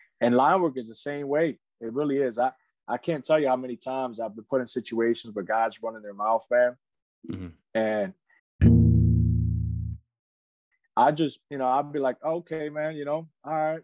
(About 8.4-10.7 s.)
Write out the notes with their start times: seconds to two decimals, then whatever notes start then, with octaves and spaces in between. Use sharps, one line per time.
8.61 D#2 A2 E3 A#3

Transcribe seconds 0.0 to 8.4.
And line work is the same way. It really is. I i can't tell you how many times i've been put in situations where guys running their mouth man. Mm-hmm. and